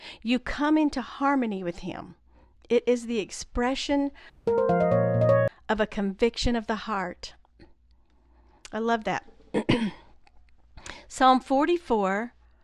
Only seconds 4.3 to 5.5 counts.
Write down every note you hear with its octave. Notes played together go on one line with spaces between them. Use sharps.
G#3 A#4
C5
F3 F5
D#5
A#2 C#5
A#2
D#5
C#5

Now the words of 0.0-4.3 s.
you come into harmony with Him. It is the expression